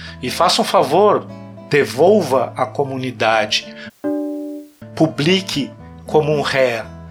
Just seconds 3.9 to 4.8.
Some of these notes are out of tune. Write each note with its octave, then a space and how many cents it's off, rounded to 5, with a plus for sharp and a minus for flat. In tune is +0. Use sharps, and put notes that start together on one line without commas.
D4 +15 F#4 +45 D5 -5